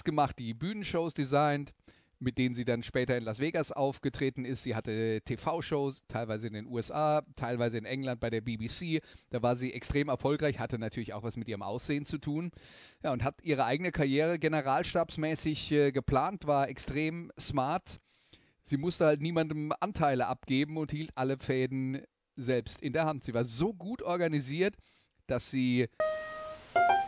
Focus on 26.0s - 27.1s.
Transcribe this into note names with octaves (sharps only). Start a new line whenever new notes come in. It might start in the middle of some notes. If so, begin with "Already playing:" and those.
Already playing: D#5
F5
G5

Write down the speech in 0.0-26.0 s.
gemacht, die Bühnenshows designt, mit denen sie dann später in Las Vegas aufgetreten ist. Sie hatte TV-Shows, teilweise in den USA, teilweise in England bei der BBC. Da war sie extrem erfolgreich, hatte natürlich auch was mit ihrem Aussehen zu tun. Ja, und hat ihre eigene Karriere generalstabsmäßig äh, geplant, war extrem smart. Sie musste halt niemandem Anteile abgeben und hielt alle Fäden selbst in der Hand. Sie war so gut organisiert, dass sie